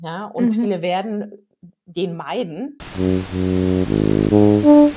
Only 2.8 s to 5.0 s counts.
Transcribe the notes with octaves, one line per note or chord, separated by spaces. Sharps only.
F#2
F#2
G#1
G#2
D4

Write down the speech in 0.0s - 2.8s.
Ja, und mhm. viele werden den meiden.